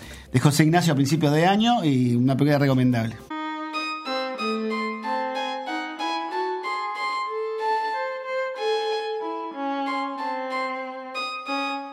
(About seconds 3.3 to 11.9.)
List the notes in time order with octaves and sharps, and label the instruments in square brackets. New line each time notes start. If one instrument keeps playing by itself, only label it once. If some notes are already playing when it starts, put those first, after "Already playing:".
Already playing: [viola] D#4
[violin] D#6
[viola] C4 [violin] E6
[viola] A3 [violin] D#6
[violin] C6
[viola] C4 [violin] A5
[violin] G#5
[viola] D#4 [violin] F#5
[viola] E4 [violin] G#5
[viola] F#4 [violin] A5
[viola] G#4 [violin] C6
[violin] C6
[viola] A4
[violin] A5
[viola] C5
C5
[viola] A4 [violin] G#5
[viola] E4
C#4
[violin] C6
[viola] C4 [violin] A5
[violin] C6
D#6
[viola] C#4 [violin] D#6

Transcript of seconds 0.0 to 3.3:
de José Ignacio a principios de año y una película recomendable.